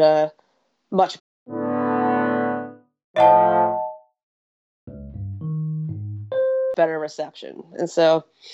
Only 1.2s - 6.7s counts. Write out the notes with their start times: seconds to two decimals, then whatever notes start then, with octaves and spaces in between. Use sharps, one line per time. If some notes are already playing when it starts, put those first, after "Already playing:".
1.50 A2 D3 B3
3.16 A2 F3 D#5 F#5 A5
4.87 C#2
5.14 G2
5.41 D#3
5.89 G#2
6.32 C5